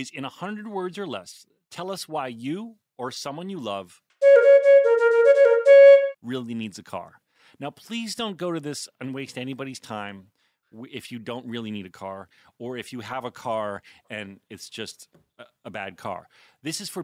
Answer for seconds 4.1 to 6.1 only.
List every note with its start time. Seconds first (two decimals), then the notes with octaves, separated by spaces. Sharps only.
4.22 C#5
4.36 A#4
4.42 C#5
4.63 C#5
4.84 A#4
4.98 A#4
5.11 A#4
5.25 C#5
5.35 C#5
5.45 A#4
5.66 C#5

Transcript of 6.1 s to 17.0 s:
really needs a car. Now, please don't go to this and waste anybody's time if you don't really need a car or if you have a car and it's just a bad car. This is for